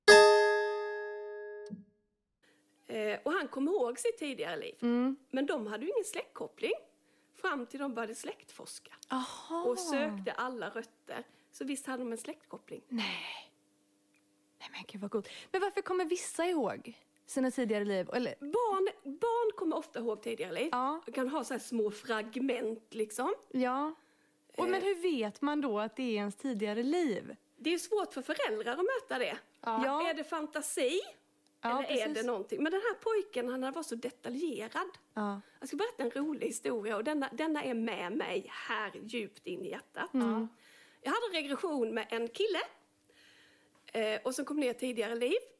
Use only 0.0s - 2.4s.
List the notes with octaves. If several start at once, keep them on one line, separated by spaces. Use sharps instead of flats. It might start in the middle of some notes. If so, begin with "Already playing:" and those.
G#4 D#5 A5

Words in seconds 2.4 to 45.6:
Eh, och han kom ihåg sitt tidigare liv. Men de hade ju ingen släktkoppling fram till de började släktforska. Aha. Och sökte alla rötter. Så visst hade de en släktkoppling. Nej. Nej men gud vad coolt. Men varför kommer vissa ihåg sina tidigare liv? Eller, Barn, barn kommer ofta ihåg tidigare liv. Ja. De kan ha så små fragment liksom. ja. Och, men hur vet man då att det är ens tidigare liv? Det är svårt för föräldrar att möta det. Ja. Är det fantasi? Ja, eller är precis. det någonting? Men den här pojken, han var så detaljerad. Ja. Jag ska berätta en rolig historia och denna, denna är med mig här djupt in i hjärtat. Mm. Jag hade en regression med en kille eh, och som kom ner tidigare liv.